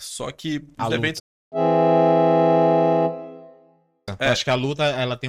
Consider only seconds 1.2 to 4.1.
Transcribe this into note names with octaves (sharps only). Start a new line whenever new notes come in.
E3 C4 G#4 E5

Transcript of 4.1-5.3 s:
Eu Acho que a luta ela tem